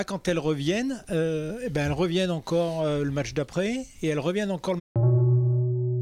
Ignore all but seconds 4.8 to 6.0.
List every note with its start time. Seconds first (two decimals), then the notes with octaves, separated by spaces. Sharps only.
4.96 A#2
5.03 B2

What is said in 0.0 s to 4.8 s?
quand elles reviennent, eh ben, elles reviennent encore le match d'après, et elles reviennent encore le